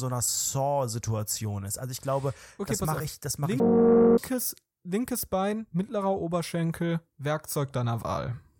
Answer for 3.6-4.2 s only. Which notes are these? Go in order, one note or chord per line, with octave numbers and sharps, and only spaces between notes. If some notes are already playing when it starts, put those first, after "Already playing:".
Already playing: G#2 F#3 A#3